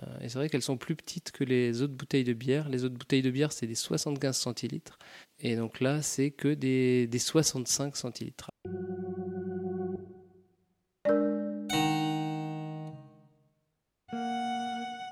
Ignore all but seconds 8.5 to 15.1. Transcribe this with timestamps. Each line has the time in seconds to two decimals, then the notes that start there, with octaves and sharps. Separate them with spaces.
8.65 G2 F3 F#3 F#4
11.05 G#3 D4 A#4 D5 E6
11.70 D#3 F#5
14.13 A#3 F#5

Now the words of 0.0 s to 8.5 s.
et c'est vrai qu'elles sont plus petites que les autres bouteilles de bière. Les autres bouteilles de bière, c'est des 75 centilitres. Et donc là, c'est que des, des 65 centilitres.